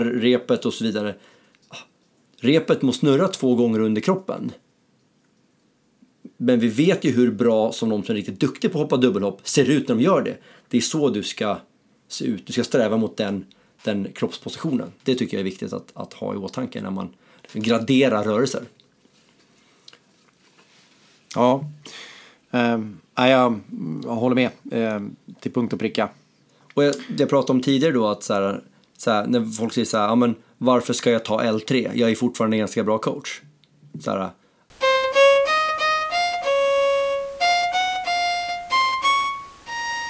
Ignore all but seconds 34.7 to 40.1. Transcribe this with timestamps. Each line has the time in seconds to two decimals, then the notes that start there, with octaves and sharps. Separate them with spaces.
34.81 C5
35.14 C#5
35.46 D#5
35.79 D#5
36.11 F5
36.43 C#5
37.41 F5
37.73 F#5
38.05 F5
38.71 C6
39.03 C#6
39.68 A#5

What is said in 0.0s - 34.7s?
repet och så vidare. Ah, repet måste snurra två gånger under kroppen. Men vi vet ju hur bra som de som är riktigt duktiga på att hoppa dubbelhopp ser ut när de gör det. Det är så du ska se ut. Du ska sträva mot den, den kroppspositionen. Det tycker jag är viktigt att, att ha i åtanke när man graderar rörelser. Ja, Ehm, um, jag, jag håller med um, till punkt och pricka. Och jag, jag pratade om tidigare då att så här, så här, när folk säger så här, ja, men varför ska jag ta L3? Jag är fortfarande en ganska bra coach. Så här,